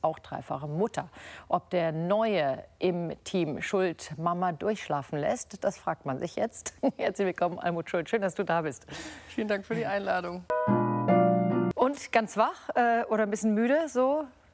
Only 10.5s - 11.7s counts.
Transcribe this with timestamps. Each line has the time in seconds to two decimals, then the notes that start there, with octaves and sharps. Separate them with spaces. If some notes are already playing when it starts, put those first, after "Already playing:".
Already playing: B4 D#5
10.67 B2 G#3 D4 F4
11.08 F#3 B3 D4 F4 D5 F5
11.50 F#3 B3 D4 F4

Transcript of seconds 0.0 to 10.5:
auch dreifache Mutter. Ob der Neue im Team Schuld Mama durchschlafen lässt, das fragt man sich jetzt. Herzlich willkommen, Almut Schuld. Schön, dass du da bist. Vielen Dank für die Einladung.